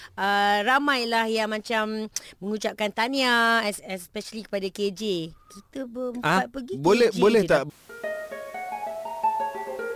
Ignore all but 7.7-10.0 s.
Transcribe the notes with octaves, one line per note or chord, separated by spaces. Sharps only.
A#4
D#5
C#5
F#5
G#5
E5
A#5
A5
C#5
G4
C5
A#4